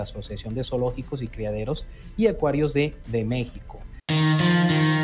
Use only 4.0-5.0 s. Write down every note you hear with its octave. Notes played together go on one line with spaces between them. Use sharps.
D#3
F3
D#3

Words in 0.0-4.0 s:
Asociación de Zoológicos y Criaderos y Acuarios de, de México.